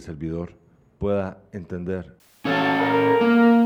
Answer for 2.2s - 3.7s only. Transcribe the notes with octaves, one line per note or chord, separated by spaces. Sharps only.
F#3 C#4 A4 C#5 F5 A5
A#4
A#3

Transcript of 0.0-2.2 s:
servidor pueda entender,